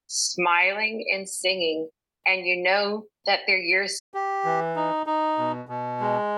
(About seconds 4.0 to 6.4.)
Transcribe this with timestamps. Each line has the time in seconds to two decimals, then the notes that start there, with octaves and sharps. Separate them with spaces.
4.14 G4
4.45 E3
4.76 D#4
5.06 D#4
5.38 B2
5.69 B2
6.00 G#3